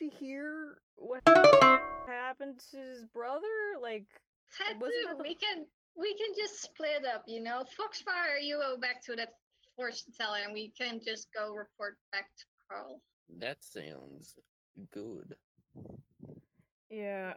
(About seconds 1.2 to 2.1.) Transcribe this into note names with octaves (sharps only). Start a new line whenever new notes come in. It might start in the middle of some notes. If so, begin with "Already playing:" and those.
E4
F#4
D5
C#5
C4